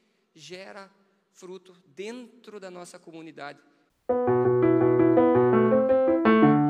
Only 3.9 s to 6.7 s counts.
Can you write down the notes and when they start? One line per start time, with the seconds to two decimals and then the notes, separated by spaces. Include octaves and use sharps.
4.09 B3
4.27 B2
4.45 B2
4.62 E4
4.81 B2
4.99 E4
5.17 B3
5.35 B2
5.53 A3
5.71 C4
5.89 C4
6.08 E4
6.25 A3
6.42 D3